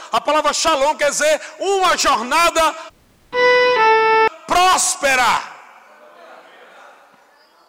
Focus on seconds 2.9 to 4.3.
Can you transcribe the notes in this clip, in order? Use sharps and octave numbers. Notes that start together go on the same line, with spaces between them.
B4
A4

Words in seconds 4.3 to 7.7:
próspera.